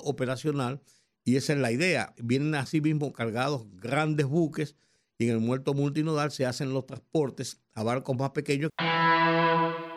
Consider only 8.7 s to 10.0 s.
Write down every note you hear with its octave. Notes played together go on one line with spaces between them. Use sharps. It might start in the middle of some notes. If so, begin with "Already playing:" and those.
E3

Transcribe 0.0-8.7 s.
operacional. Y esa es la idea. Vienen así mismo cargados grandes buques y en el muerto multinodal se hacen los transportes a barcos más pequeños